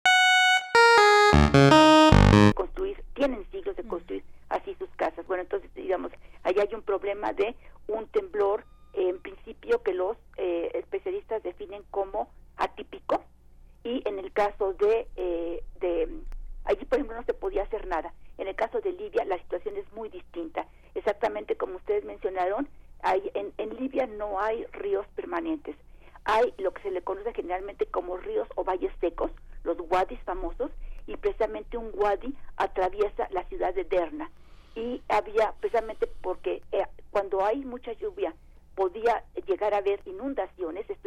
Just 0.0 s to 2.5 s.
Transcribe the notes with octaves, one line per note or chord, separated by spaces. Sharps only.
F#5
A#4
G#4
D2
C#3
D#4
G1
G#2